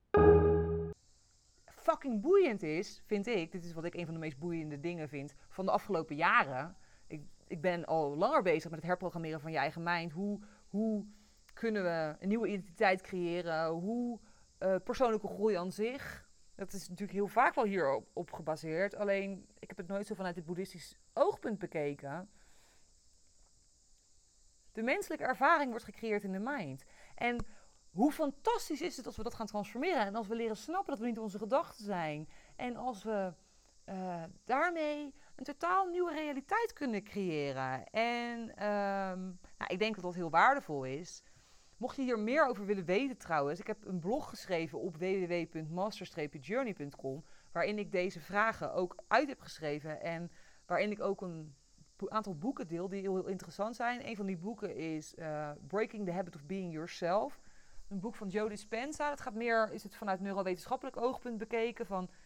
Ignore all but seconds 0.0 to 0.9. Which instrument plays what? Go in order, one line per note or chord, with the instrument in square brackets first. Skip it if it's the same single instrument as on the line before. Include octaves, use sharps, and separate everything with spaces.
[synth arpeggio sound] E2 G#4